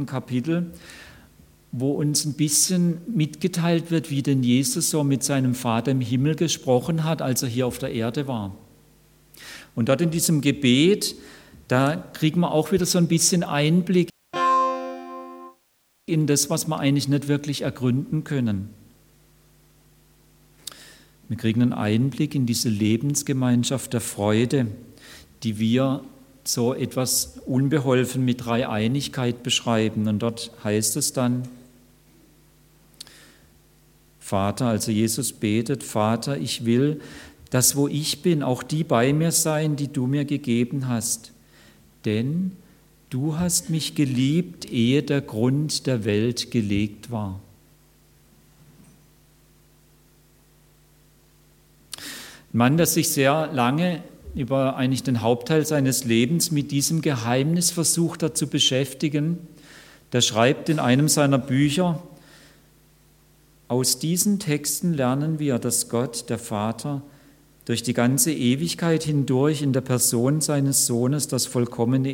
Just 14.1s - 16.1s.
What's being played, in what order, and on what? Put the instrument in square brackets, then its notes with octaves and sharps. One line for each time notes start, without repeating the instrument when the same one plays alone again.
[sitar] C4 F4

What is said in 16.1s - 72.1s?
in das, was wir eigentlich nicht wirklich ergründen können. Wir kriegen einen Einblick in diese Lebensgemeinschaft der Freude, die wir so etwas unbeholfen mit Dreieinigkeit beschreiben. Und dort heißt es dann, Vater, also Jesus betet, Vater, ich will, dass wo ich bin, auch die bei mir sein, die du mir gegeben hast. Denn du hast mich geliebt, ehe der Grund der Welt gelegt war. Ein Mann, der sich sehr lange über eigentlich den Hauptteil seines Lebens mit diesem Geheimnis versucht hat zu beschäftigen. Der schreibt in einem seiner Bücher, aus diesen Texten lernen wir, dass Gott, der Vater, durch die ganze Ewigkeit hindurch in der Person seines Sohnes das vollkommene